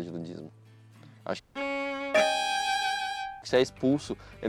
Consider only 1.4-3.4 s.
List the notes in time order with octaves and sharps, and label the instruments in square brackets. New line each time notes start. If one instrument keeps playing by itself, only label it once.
[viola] C#4
[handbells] D#5 A6 D7 [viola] G5 G#5